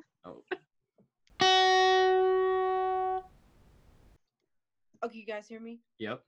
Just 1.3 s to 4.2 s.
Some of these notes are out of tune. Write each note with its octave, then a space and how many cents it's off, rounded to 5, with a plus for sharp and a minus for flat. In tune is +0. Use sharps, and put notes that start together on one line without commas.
F#4 +20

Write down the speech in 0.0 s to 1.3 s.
Oh.